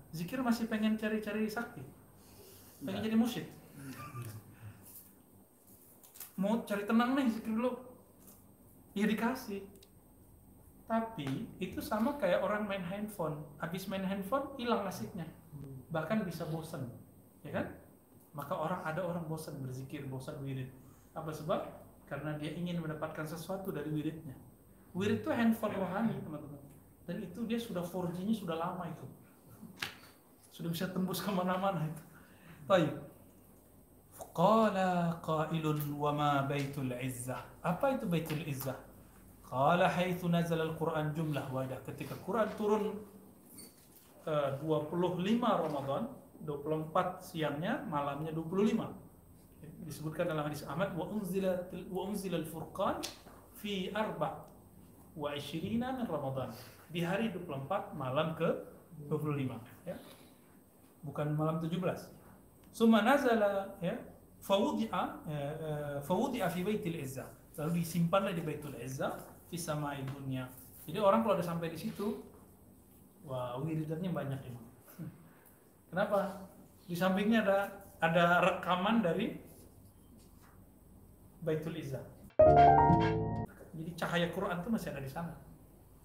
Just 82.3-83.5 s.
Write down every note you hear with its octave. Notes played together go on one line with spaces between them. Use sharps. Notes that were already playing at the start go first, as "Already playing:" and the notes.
D#5
D2 D3 A3 F5
F5
G5
A#5
A1 A2 A3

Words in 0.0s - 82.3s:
Zikir masih pengen cari-cari sakti? Pengen jadi musyid? Mau cari tenang nih zikir dulu. Ya dikasih tapi itu sama kayak orang main handphone habis main handphone hilang asiknya bahkan bisa bosen ya kan Maka orang ada orang bosan berzikir, bosan wirid. Apa sebab? Karena dia ingin mendapatkan sesuatu dari wiridnya. Wirid itu handphone rohani, teman-teman. Dan itu dia sudah 4G-nya sudah lama itu. Sudah bisa tembus ke mana-mana itu. Baik. Qala qailun wa ma baitul izzah. Apa itu baitul izzah? Qala haitsu nazala al-Qur'an jumlah wahidah. Ketika Quran turun eh, 25 Ramadan, 24 siangnya, malamnya 25. Disebutkan dalam hadis Ahmad wa unzila wa unzila al-Furqan fi arba wa ishirina min Ramadan. Di hari 24 malam ke 25 ya. Bukan malam 17. Summa nazala ya fawudi'a eh, eh, fawudi'a fi baitil izzah. Lalu disimpanlah di Baitul Izzah fi samai dunia. Jadi orang kalau udah sampai di situ wah wiridannya banyak ini. Kenapa? Di sampingnya ada ada rekaman dari Baitul Izzah.